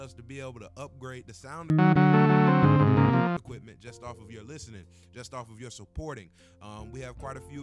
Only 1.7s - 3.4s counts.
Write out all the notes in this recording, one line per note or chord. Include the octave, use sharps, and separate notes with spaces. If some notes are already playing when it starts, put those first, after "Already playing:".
Already playing: D#3
F#3
D3 F#3
A3
F#3
C4
G#2 D3
G#2
C3
C#3 A#3
C3
F3